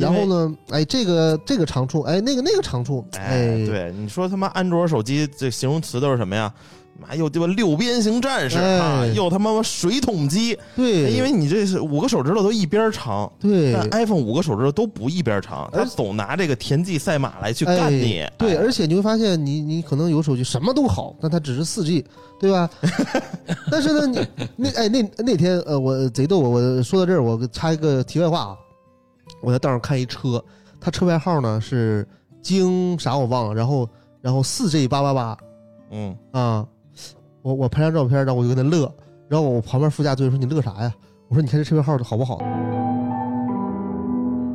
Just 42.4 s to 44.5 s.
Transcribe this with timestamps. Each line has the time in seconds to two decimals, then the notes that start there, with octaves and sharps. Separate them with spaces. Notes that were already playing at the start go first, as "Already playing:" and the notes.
Already playing: A2 E3 B3 F#5 G5
42.53 E3
42.72 B2 G5
42.90 B2
43.05 G5
43.10 B2 A5
43.29 B2
43.48 G3 B5
43.68 E2
43.88 E2
44.07 E2
44.25 B2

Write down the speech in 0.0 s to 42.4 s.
然后呢，哎，这个这个长处，哎，那个那个长处，哎，对，你说他妈安卓手机这形容词都是什么呀？妈又鸡巴六边形战士啊，哎又他妈水桶机，对，因为你这是五个手指头都一边长，对但 iPhone 五个手指头都不一边长，他总拿这个田忌赛马来去干你。哎对，哎而且你会发现你，你可能有手机什么都好，但它只是四 G，对吧？但是呢，你那哎那那天呃，我贼逗，我我说到这儿，我插一个题外话啊，我在道上看一车，它车牌号呢是京啥我忘了，然后 然后四 G 八八八 嗯，啊，我我拍张照片，然后我就跟他乐，然后我旁边副驾座说你乐啥呀？我说你看这车牌号好不好？